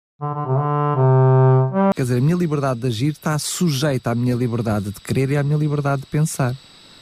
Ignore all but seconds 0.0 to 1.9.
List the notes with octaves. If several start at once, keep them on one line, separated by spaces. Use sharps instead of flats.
D3
D3
C3
D3
C3
G3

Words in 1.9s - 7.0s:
Quer dizer, a minha liberdade de agir está sujeita à minha liberdade de querer e à minha liberdade de pensar.